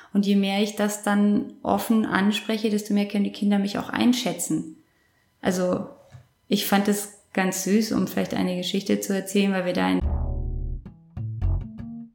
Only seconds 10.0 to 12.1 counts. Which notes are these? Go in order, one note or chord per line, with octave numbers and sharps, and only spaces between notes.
D1 B1
E3
A2
F1 E4
A3
D#3 A#3